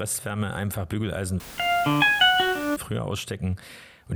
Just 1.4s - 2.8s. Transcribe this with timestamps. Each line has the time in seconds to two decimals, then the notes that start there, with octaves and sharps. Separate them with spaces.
1.60 F5
1.86 D3
2.02 G#5
2.21 F#5
2.40 F#4
2.55 D4